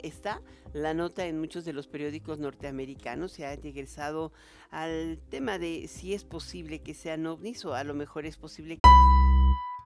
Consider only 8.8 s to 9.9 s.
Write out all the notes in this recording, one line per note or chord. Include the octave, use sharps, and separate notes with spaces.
C2 B5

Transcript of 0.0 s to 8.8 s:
Está la nota en muchos de los periódicos norteamericanos, se ha regresado al tema de si es posible que sean ovnis o a lo mejor es posible